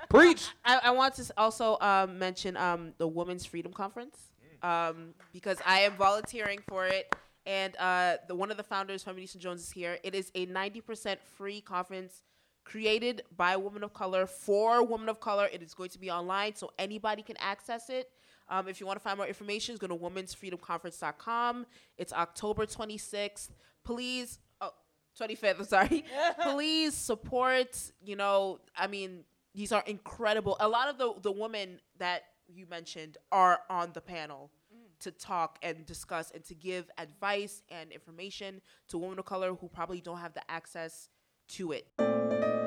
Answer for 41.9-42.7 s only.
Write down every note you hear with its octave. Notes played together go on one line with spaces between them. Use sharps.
A#2 A3 C4 D5
D5
D#5